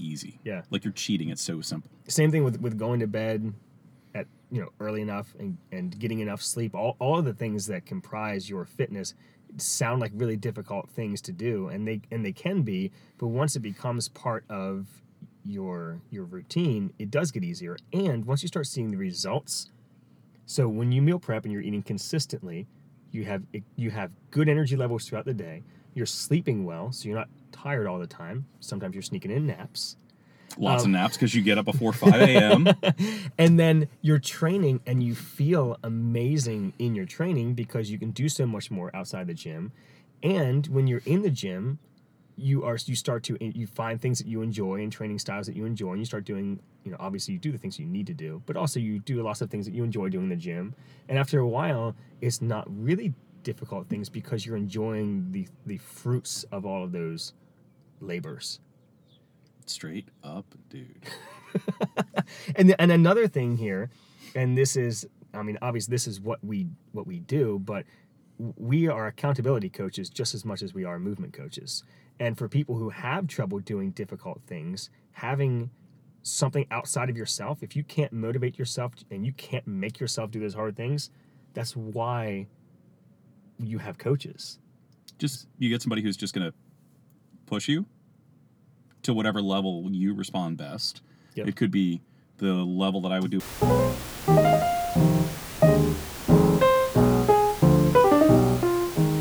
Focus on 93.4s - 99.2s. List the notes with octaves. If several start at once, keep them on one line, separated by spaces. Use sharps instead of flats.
B1 B2 G#3 G#4
B4
C5
D#2 D#3 G#3 G4
D#5
F5
D#5
F5
F2 C3 D#3
D#2 D3 G#3 D#5
F1 F2 D#3 G#3
C5
B1 B2 G#3
G#4
D2 D3 F3
B4
G4
D4
D#4
B1 B2 G3
F4
D#3 G#3